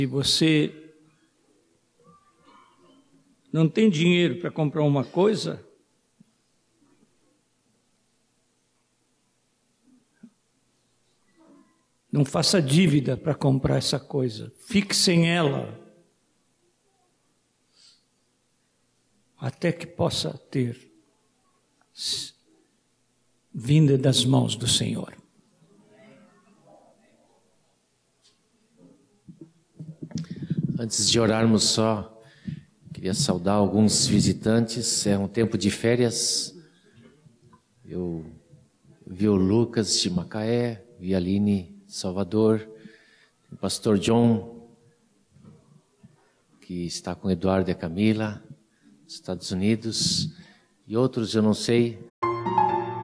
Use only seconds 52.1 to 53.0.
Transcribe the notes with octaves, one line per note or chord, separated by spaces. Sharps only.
A#2 C6
F#3 A#5
G#5
A#2 A5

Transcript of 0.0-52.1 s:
você não tem dinheiro para comprar uma coisa, não faça dívida para comprar essa coisa. Fique sem ela. Até que possa ter vinda das mãos do Senhor. Antes de orarmos só, Queria saudar alguns visitantes. É um tempo de férias. Eu vi o Lucas de Macaé, vi a Aline Salvador, o pastor John, que está com Eduardo e a Camila, dos Estados Unidos, e outros eu não sei,